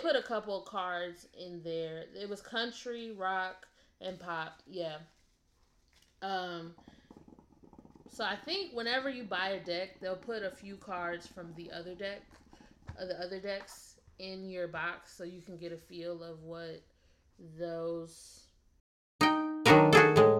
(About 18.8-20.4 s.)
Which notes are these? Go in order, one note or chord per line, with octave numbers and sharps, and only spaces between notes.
D#4 G5
D#3 F#3 D4 F#4 A#4 B4
F#4 G#4 A4
A2 G#3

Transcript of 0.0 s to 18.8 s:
put a couple of cards in there. It was country, rock, and pop. Yeah. Um. So I think whenever you buy a deck, they'll put a few cards from the other deck, uh, the other decks in your box, so you can get a feel of what those